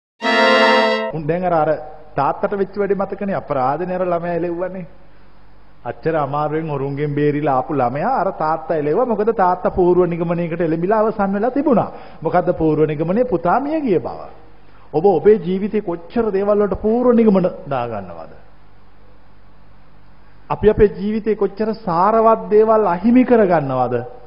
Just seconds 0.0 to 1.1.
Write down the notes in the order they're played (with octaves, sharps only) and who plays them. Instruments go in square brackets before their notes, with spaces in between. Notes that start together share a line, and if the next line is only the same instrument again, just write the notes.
[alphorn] A3 [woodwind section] A#3 C4 F4 [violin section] C5 A#5 [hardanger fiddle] E5